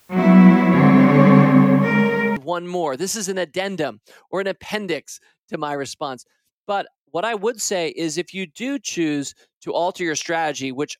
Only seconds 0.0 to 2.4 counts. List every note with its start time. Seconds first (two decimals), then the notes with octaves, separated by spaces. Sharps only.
0.13 F#3 G3 B3 E4
0.72 D3 G3 G#3 C4 C#5
1.83 G#3 A#4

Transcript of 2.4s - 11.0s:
one more. This is an addendum or an appendix to my response. But what I would say is if you do choose to alter your strategy, which